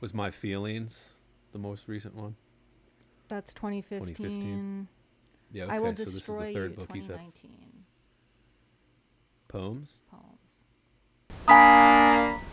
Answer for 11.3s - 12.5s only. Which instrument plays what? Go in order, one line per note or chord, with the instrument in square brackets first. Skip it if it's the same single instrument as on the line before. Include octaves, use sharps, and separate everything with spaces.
[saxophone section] A#3 D4 [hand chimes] G#5 D#6 [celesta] A#5 B5 B6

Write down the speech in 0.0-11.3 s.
Was my feelings the most recent one? That's 2015. 2015. Yeah. Okay, I will so this is destroy the third you. book he's had. 2019 Poems. poems.